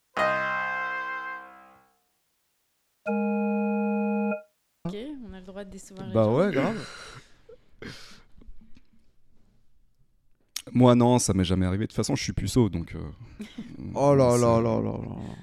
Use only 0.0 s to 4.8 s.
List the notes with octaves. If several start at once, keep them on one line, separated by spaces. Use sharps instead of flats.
C2 C5 D#5
G#3 A#4 G#5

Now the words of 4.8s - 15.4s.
Ok, on a le droit de décevoir les Bah gens. ouais, grave. Moi, non, ça m'est jamais arrivé. De toute façon, je suis puceau, donc. euh, Oh là là là là là.